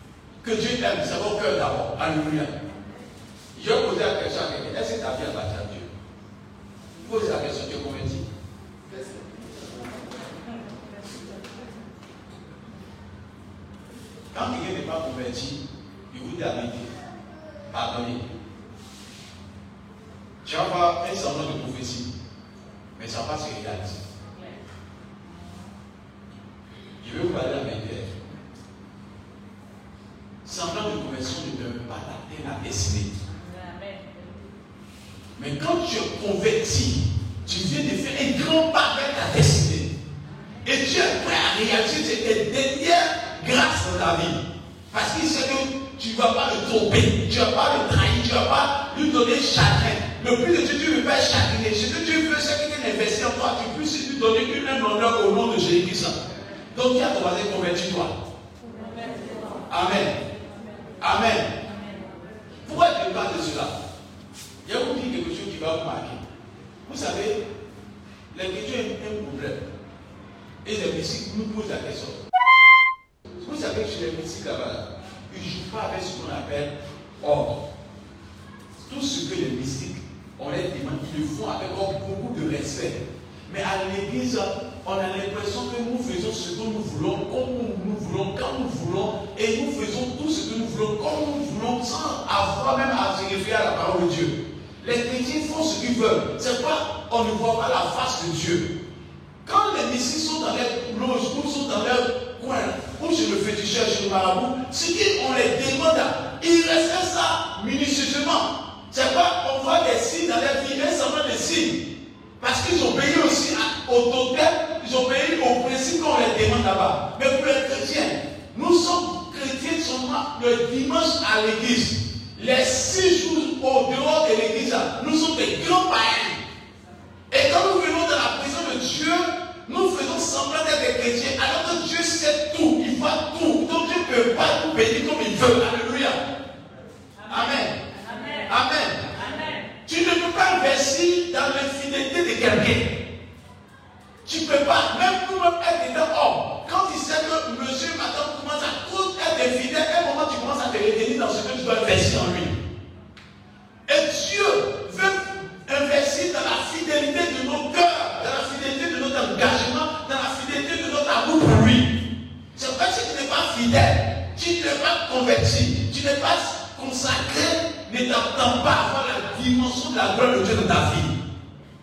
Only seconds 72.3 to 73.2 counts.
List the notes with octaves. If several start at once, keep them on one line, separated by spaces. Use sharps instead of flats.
F#5
B5
C6